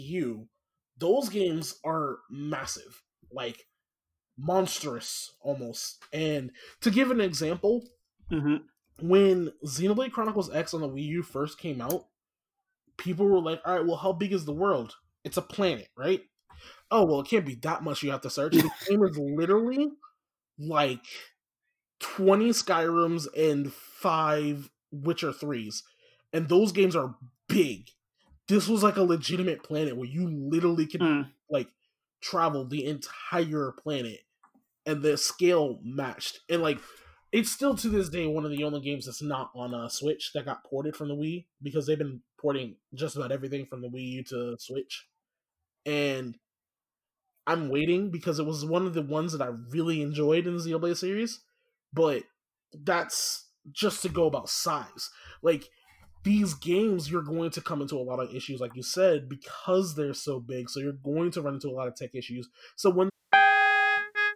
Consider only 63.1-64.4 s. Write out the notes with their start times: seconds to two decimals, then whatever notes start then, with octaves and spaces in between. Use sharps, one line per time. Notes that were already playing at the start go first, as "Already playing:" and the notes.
63.33 G#4 G5
64.16 G#4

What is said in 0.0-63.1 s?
U, those games are massive, like monstrous almost. And to give an example, mm-hmm. when Xenoblade Chronicles X on the Wii U first came out, people were like, "All right, well, how big is the world? It's a planet, right? Oh, well, it can't be that much. You have to search. the game is literally like twenty Skyrims and five Witcher 3s. And those games are big. This was like a legitimate planet where you literally can mm. like travel the entire planet and the scale matched. And like it's still to this day one of the only games that's not on a Switch that got ported from the Wii because they've been porting just about everything from the Wii U to Switch. And I'm waiting because it was one of the ones that I really enjoyed in the Xenoblade series, but that's just to go about size. Like these games, you're going to come into a lot of issues, like you said, because they're so big. So you're going to run into a lot of tech issues. So when